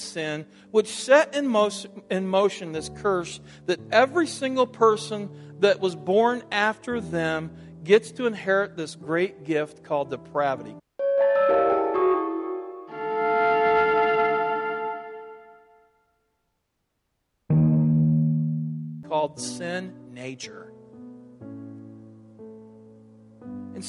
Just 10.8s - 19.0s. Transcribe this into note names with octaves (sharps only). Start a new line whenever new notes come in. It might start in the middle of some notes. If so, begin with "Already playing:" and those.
C#5
C#5 E5 A5 A6
D5 A5 E6
E4 G4 A#4 D#5 F5 A5
E4 G#4 G5
F#4 C#6 D#6
A4 F5
D#3 A#3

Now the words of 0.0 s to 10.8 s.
sin, which set in motion, in motion this curse that every single person that was born after them gets to inherit this great gift called depravity,